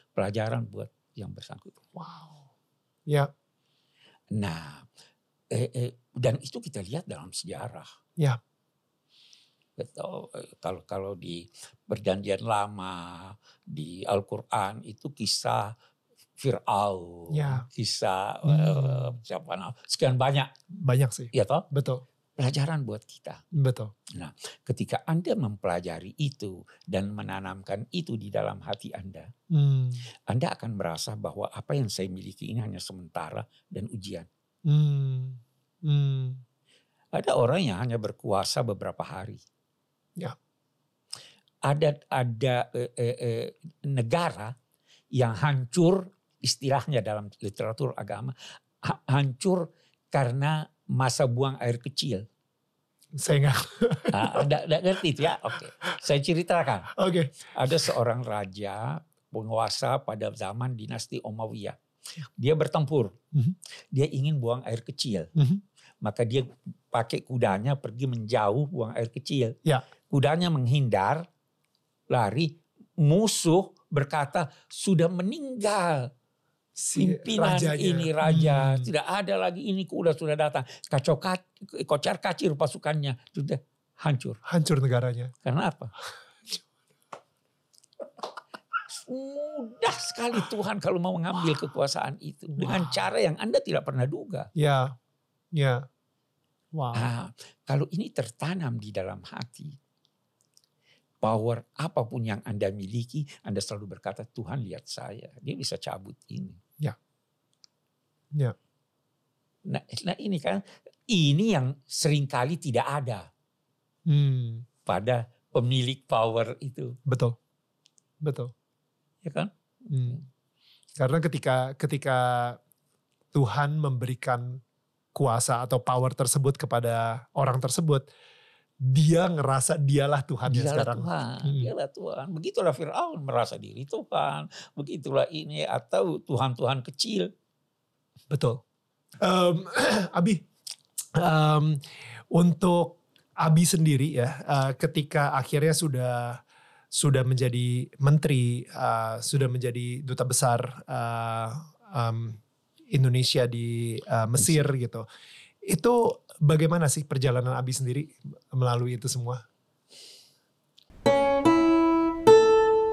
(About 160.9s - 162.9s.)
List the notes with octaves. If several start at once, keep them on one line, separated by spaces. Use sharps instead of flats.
C#4
E4
A4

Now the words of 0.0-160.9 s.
Pelajaran buat yang bersangkutan. Wow. Ya. Nah, eh, eh, dan itu kita lihat dalam sejarah. Ya. Betul. Kalau kalau di perjanjian lama di Al-Qur'an itu kisah Fir'aun, ya. kisah hmm. uh, siapa nama, sekian banyak. Banyak sih. Iya toh? Betul. Pelajaran buat kita. Betul. Nah, ketika Anda mempelajari itu dan menanamkan itu di dalam hati Anda, hmm. Anda akan merasa bahwa apa yang saya miliki ini hanya sementara dan ujian. Hmm. Hmm. Ada orang yang hanya berkuasa beberapa hari. Ya. Ada ada eh, eh, negara yang hancur istilahnya dalam literatur agama hancur karena masa buang air kecil. Saya nggak. nah, ngerti itu ya? Oke. Okay. Saya ceritakan. Oke. Okay. Ada seorang raja penguasa pada zaman dinasti Umayyah. Dia bertempur. Mm -hmm. Dia ingin buang air kecil. Mm -hmm. Maka dia pakai kudanya pergi menjauh buang air kecil. Ya. Kudanya menghindar, lari. Musuh berkata sudah meninggal si pimpinan rajanya. ini raja. Hmm. tidak ada lagi ini kuda sudah datang. Kacau kocar kacir pasukannya. Sudah hancur. Hancur negaranya. Karena apa? Mudah sekali Tuhan kalau mau mengambil kekuasaan itu. Dengan cara yang anda tidak pernah duga. Ya ya. Wow. Nah, kalau ini tertanam di dalam hati power apa pun yang Anda miliki, Anda selalu berkata, Tuhan lihat saya. Dia bisa cabut ini. Ya. Ya. Nah, nah ini kan, ini yang sering kali tidak ada. Hmm. Pada pemilik power itu. Betul. Betul. Ya kan? Hmm. Karena ketika ketika Tuhan memberikan kuasa atau power tersebut kepada orang tersebut, dia ngerasa dialah Tuhan dialah sekarang. Tuhan, hmm. dialah Tuhan. Begitulah Firaun merasa diri Tuhan, begitulah ini atau Tuhan-Tuhan kecil. Betul. Um, Abi, um, untuk Abi sendiri ya, uh, ketika akhirnya sudah sudah menjadi menteri, uh, sudah menjadi duta besar uh, um, Indonesia di uh, Mesir gitu. Itu bagaimana sih perjalanan Abi sendiri melalui itu semua?